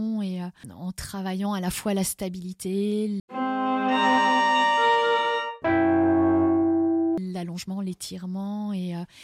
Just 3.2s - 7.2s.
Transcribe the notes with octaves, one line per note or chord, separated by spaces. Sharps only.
G#3 C4
D5 A#5
A#4
F#2 E4 E5 G5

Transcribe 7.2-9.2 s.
l'allongement, l'étirement et euh,